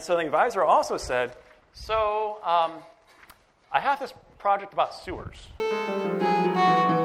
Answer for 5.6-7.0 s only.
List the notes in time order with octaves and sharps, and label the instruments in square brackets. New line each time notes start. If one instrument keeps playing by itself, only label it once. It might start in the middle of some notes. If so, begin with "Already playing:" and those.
Already playing: [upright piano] A3 [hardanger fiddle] A4
[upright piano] G#3
G3
F3
[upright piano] F#3 [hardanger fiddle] G#4
[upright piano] F#3
[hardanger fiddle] F#4
[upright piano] E3
E3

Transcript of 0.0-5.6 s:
so the advisor also said, So, um, I have this project about sewers.